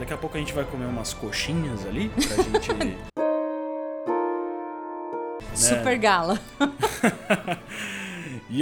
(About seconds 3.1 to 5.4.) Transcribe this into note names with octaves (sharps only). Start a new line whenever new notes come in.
D#4 C5 C#5 D#5
D#4 F4 A4 A#4
A#4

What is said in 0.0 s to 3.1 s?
daqui a pouco a gente vai comer umas coxinhas ali pra gente. né?